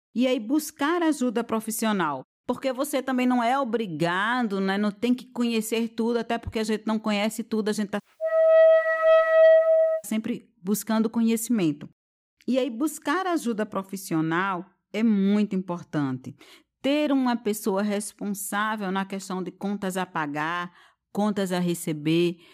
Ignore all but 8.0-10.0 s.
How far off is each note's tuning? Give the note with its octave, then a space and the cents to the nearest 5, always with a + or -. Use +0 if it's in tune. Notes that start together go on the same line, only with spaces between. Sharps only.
E5 -40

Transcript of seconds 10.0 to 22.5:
sempre buscando conhecimento. E aí, buscar ajuda profissional é muito importante ter uma pessoa responsável na questão de contas a pagar, contas a receber,